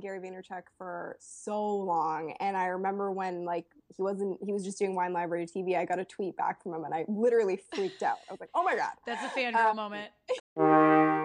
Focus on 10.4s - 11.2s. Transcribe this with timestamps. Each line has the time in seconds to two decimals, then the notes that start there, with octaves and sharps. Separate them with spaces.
10.58 D#3 G4